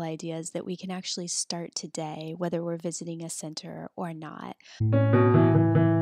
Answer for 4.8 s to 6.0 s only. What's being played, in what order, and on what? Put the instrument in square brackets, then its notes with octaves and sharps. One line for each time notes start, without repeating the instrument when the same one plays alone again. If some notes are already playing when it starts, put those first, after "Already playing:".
Already playing: [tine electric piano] A2
[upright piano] C#4
B2
E3
E3
E3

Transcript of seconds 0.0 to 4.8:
ideas that we can actually start today, whether we're visiting a center or not.